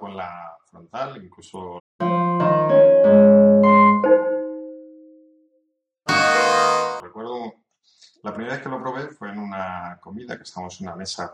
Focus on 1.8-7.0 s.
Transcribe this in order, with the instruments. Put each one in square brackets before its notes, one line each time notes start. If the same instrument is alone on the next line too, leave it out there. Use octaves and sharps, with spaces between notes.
[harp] F3
D#3
C#4
G#2
C6
[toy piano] D#4 C5
[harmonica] D#3 A#3 D#4 [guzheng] F#4
[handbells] B4 F5 C6